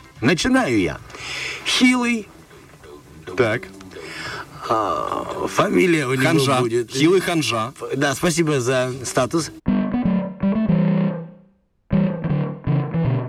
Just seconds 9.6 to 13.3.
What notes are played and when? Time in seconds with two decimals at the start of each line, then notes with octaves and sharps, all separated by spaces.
9.68 G3 B3
9.94 B3
10.05 F#3 A3
10.43 G3
10.55 A3
10.68 E3 G3
11.93 E3 G3
12.24 E3
12.29 D3 F#3
12.67 C#3 E3
12.94 E3
13.04 B2 D3